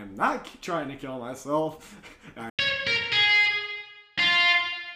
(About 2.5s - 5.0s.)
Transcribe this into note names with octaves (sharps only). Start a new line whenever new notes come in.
C#5
A#4
G#4
F4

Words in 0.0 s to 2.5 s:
am not trying to kill myself. I